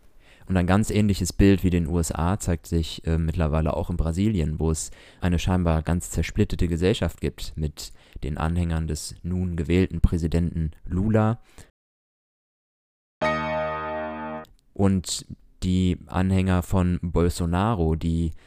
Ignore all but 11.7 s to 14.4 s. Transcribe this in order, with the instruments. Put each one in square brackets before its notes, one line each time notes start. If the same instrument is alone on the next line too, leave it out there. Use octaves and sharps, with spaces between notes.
[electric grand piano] D#2 D#5 A5 D#6 A#6 C#7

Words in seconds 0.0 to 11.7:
Und ein ganz ähnliches Bild wie den USA zeigt sich äh, mittlerweile auch in Brasilien, wo es eine scheinbar ganz zersplittete Gesellschaft gibt mit den Anhängern des nun gewählten Präsidenten Lula